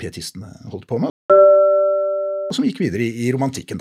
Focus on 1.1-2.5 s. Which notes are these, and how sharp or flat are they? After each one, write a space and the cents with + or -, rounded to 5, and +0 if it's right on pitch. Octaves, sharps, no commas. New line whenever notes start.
G4 -10 D5 +0 E6 +40